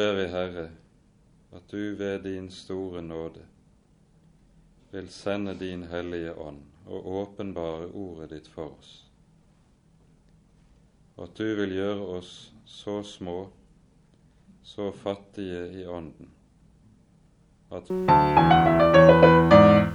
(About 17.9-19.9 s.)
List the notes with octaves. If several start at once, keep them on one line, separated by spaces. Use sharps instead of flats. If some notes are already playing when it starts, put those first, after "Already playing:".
Already playing: F#3
D2 A5
E2 G#5
F#5
E2 E5
D5
E2 C#5
B4
E2 B4
G#2 D5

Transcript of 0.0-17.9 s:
ber vi, Herre, at du ved din store nåde vil sende din Hellige Ånd og åpenbare ordet ditt for oss, og at du vil gjøre oss så små, så fattige i Ånden, at